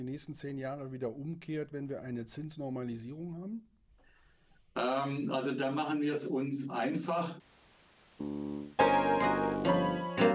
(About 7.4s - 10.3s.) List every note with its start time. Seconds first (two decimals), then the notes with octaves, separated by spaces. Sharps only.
8.19 D2
8.79 G1 C#4 A#4 C5 D#5 G#5
9.20 G1 F#4 D#5 C6
9.65 F3 C#4 C#5 B5
10.17 G2 F#3 G3 A#3 C4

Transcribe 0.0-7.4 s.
nächsten zehn Jahre wieder umkehrt, wenn wir eine Zinsnormalisierung haben? Ähm, also da machen wir es uns einfach,